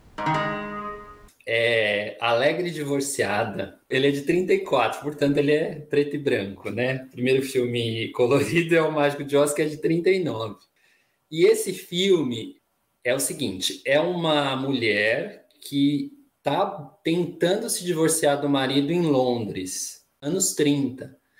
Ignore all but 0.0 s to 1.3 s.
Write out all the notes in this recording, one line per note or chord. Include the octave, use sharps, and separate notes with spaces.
G#2
D#3
G#3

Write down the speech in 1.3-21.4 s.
é Alegre Divorciada. Ele é de 34, portanto ele é preto e branco, né? Primeiro filme colorido é o Mágico de Oz, que é de 39. E esse filme é o seguinte: é uma mulher que está tentando se divorciar do marido em Londres, anos 30.